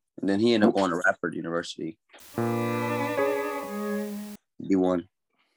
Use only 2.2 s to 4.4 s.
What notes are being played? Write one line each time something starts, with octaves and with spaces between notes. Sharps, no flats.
A#2 D4 B4
G#4 C#5
G#3